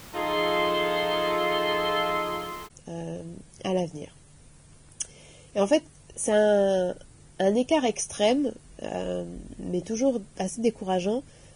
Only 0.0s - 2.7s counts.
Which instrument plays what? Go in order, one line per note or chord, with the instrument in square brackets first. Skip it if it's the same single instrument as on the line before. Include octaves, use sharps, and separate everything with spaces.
[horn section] F3 D#4 F4 G#4 A4 C6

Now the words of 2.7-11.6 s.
euh, à l'avenir. Et en fait, c'est un, écart extrême, euh, mais toujours assez décourageant,